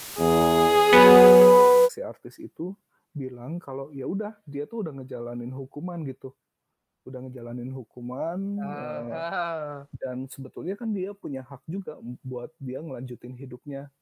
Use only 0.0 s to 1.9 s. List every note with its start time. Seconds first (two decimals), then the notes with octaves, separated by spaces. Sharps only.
0.19 E2 G#4
0.93 F#3 B3 B4